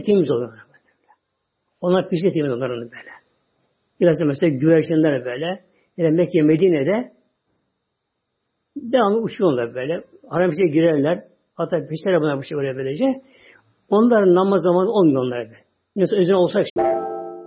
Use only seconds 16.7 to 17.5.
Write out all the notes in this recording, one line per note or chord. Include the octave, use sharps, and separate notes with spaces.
F4 A4 E5 G5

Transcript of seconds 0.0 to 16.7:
temiz oluyor. Onlar pislik temiz onların böyle. Biraz da mesela güvercinler böyle. Yani Mekke, Medine'de devamlı uçuyorlar böyle. Haramşeye girerler. Hatta pisler buna bir şey böyle böylece. Onların namaz zamanı olmuyor onlar böyle. Mesela özüne olsak